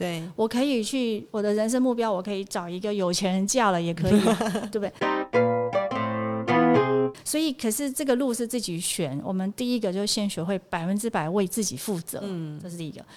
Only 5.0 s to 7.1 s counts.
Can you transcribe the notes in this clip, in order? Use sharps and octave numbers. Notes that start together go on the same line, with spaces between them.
G3 C4 D#4
A#2 B4 F5
G3 D5
A2 C4
E3 B3 F4
C3 C4 G#4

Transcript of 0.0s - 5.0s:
对，我可以去我的人生目标，我可以找一个有钱人嫁了也可以，对不对？